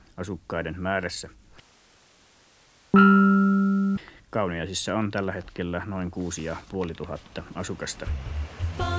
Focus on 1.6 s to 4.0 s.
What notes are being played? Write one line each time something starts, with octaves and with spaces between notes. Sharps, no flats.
G3 E6 F6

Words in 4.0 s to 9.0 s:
Kauniaisissa on tällä hetkellä noin 6500 asukasta.